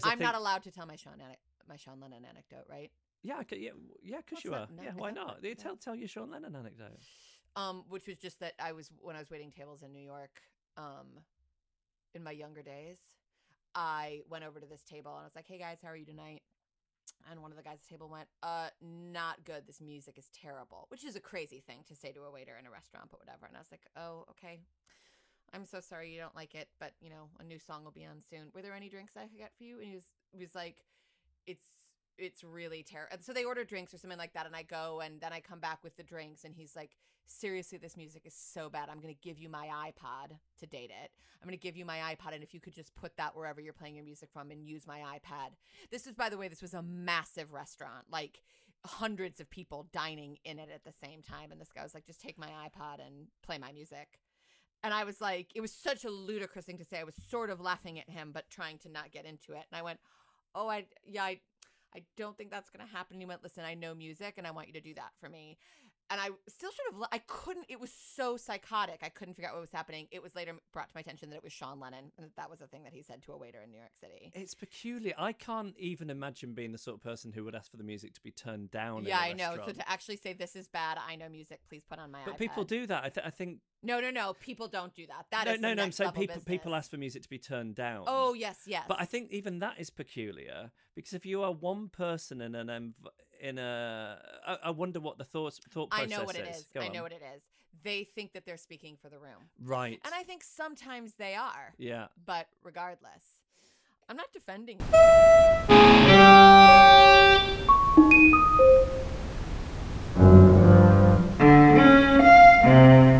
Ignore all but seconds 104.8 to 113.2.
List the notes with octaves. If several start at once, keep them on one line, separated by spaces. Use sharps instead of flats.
E5
A2 C#3 G#4
G3 G4
C#5
C#6
D#4
D#7
D#6
C5
G1 F#2
G2 F3
D3
C#4
F5
C3